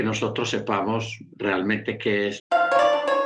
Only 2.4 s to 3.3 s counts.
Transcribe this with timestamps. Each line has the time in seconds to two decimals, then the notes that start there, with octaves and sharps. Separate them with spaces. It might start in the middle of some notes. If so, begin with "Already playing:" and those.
2.51 F3 F5
2.71 C#5
2.79 D5
2.93 D4
3.07 C#5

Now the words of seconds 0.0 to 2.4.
nosotros sepamos realmente qué es